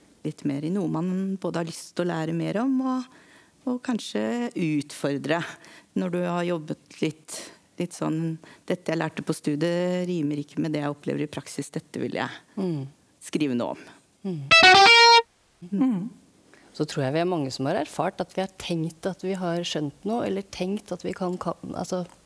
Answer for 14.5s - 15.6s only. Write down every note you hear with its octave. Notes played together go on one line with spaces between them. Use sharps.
E5
F#4
G4
A#4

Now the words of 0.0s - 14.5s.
litt mer i noe man både har lyst til å lære mer om, og, og kanskje utfordre når du har jobbet litt, litt sånn 'Dette jeg lærte på studiet, rimer ikke med det jeg opplever i praksis. Dette vil jeg mm. skrive noe om'. Mm.